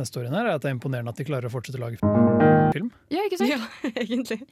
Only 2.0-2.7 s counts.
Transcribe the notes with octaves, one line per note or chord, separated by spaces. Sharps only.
G#2
A#2
A#2
D#3